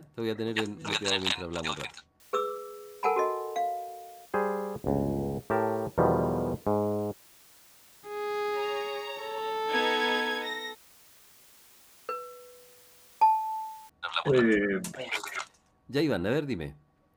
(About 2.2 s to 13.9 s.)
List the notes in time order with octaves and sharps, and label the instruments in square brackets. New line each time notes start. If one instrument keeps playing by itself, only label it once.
[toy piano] G#4 B4 D6 E6
A4 A#4 F#5 G#5 A5 B5
F#4 A4 D#5
F5
[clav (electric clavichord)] G3 G#4 C5
G1 C#2
A2 G4 A#4 A5
E2 B2 D#3 F3 G3
G#2
[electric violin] G#4
[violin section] C#5 A#5
[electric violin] A4
[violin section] B3 D#4 G#6
A#6
[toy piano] B4
A5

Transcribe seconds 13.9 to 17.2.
Eh, Ya, Iván, a ver, dime.